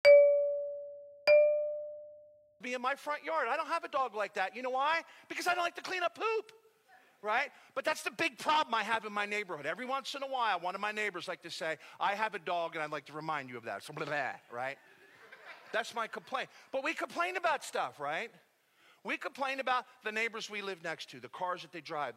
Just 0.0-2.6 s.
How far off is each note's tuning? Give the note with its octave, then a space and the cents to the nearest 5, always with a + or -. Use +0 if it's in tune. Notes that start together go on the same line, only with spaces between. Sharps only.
D5 -35
D5 +25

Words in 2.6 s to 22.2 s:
be in my front yard. I don't have a dog like that. You know why? Because I don't like to clean up poop right? But that's the big problem I have in my neighborhood. Every once in a while, one of my neighbors like to say, I have a dog and I'd like to remind you of that. So blah, blah, right? That's my complaint. But we complain about stuff, right? We complain about the neighbors we live next to, the cars that they drive,